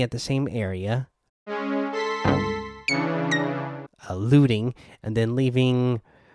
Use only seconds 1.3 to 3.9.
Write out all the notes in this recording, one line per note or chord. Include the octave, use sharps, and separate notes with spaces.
G#3 C#4
A4 C6 B6
G1 C#2
C#3 E3 D4 C#7
A#6